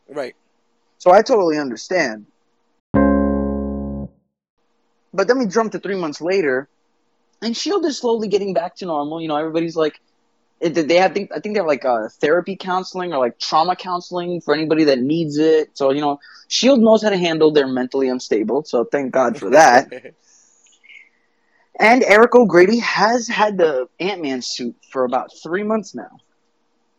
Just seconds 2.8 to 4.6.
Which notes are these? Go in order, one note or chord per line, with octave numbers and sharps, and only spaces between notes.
C#2 C#3 C5